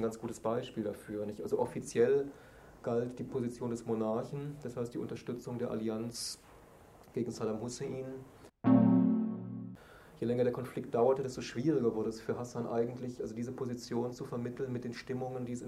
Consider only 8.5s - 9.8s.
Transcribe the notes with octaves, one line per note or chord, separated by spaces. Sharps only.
A#2 F#3 A3 C4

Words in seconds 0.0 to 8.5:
ein ganz gutes Beispiel dafür. Also offiziell galt die Position des Monarchen, das heißt die Unterstützung der Allianz gegen Saddam Hussein.